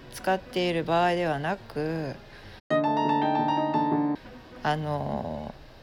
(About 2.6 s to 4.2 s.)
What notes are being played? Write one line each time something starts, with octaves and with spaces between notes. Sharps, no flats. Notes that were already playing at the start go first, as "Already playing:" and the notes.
D3 D#5
A5
A3
A#5
D3 A5
D#4 G5
A5
D3
A#5
D#4
D3 A5
D3